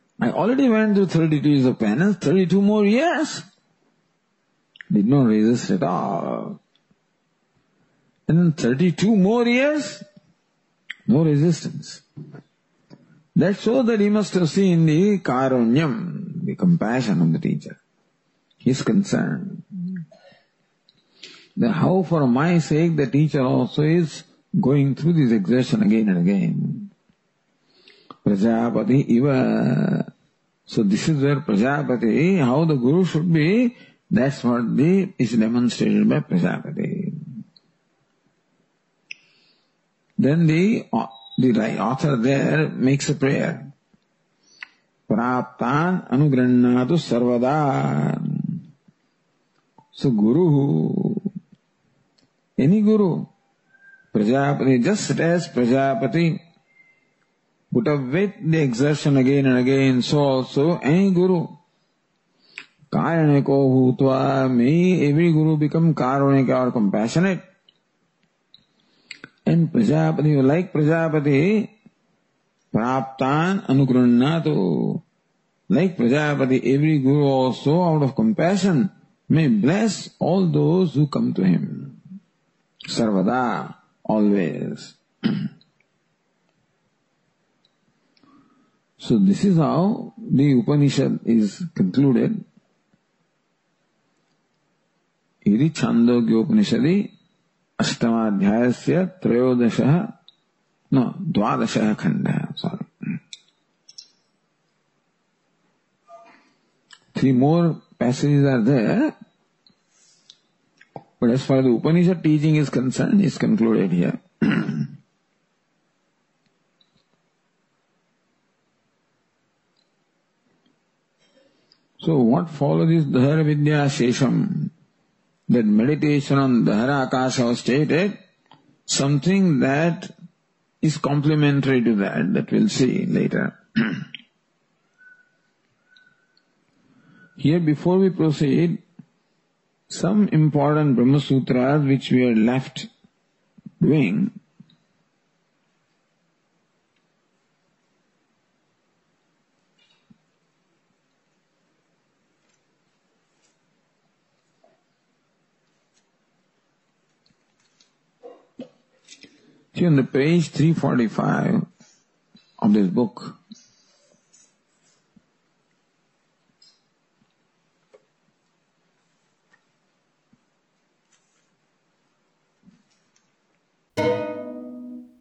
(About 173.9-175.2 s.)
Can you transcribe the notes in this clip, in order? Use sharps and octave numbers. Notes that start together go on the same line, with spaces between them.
B3 D#4